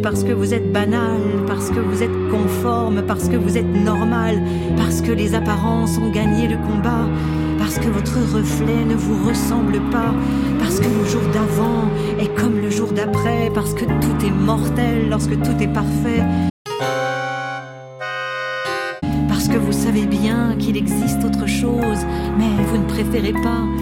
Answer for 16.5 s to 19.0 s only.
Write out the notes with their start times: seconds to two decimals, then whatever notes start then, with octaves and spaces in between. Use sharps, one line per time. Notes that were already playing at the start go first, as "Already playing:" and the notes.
16.66 G#4 A#4
16.80 C3 C4 C#4 A4 F#5 G5
18.00 C5 D#5 F#5
18.65 F4 G4